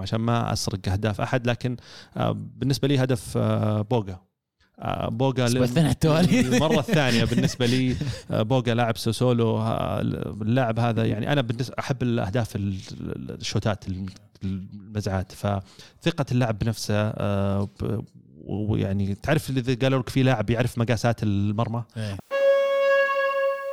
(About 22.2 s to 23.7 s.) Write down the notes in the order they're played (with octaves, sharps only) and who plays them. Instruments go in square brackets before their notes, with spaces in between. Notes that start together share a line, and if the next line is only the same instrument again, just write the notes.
[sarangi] C#5